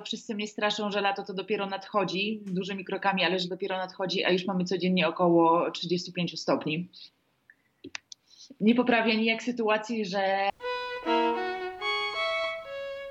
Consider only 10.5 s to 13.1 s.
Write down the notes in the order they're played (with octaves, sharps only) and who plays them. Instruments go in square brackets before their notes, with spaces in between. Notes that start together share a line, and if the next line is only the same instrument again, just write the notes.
[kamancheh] B4
A#3 E4
F#4
G#4 C#6
E5 C#6
C#5